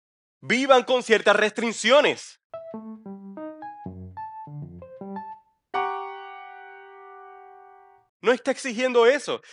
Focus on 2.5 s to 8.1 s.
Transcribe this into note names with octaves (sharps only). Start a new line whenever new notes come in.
E5
A3
G3
D#4
G#5
F#2
A5
D3
F2
C5
G3
A5
G4 F#5 A#5 C#6 D6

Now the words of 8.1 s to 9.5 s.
No está exigiendo eso.